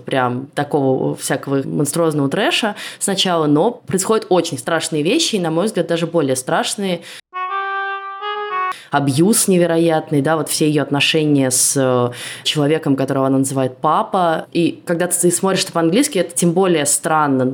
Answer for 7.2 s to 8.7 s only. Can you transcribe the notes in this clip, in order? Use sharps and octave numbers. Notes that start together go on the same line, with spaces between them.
F#4
G4
G#4
G#4
F#4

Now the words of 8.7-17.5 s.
Абьюз невероятный, да, вот все ее отношения с э, человеком, которого она называет папа. И когда ты смотришь это по-английски, это тем более странно.